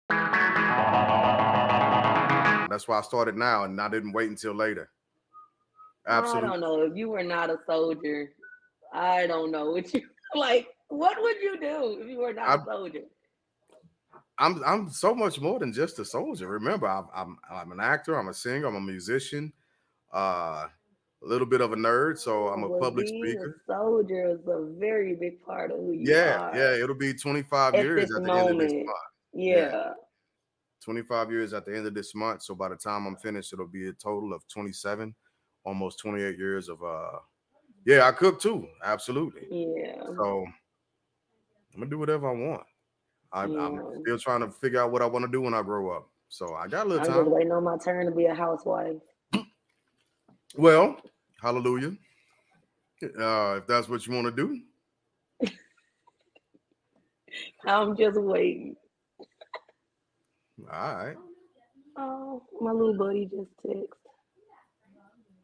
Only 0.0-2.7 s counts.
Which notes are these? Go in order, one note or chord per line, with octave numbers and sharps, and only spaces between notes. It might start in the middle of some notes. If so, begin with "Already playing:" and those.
E3 G#3
F#3 A3
E3 G#3
B2
F#2 A2
G#2 B2
F#2 A2
G#2 B2
A2 C#3
G#2 B2
G#2 B2
A2 C#3
G#2 B2
A2 C#3
C#3 E3
C#3 E3
E3 G#3